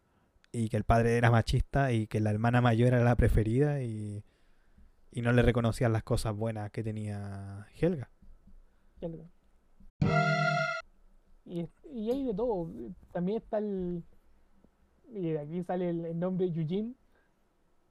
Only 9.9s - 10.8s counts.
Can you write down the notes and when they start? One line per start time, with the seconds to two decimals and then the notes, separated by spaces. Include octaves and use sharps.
10.01 D3 D#3 G3 E5 F5 F6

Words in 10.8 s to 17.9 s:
Y, y hay de todo. También está el. Y de aquí sale el, el nombre Eugene.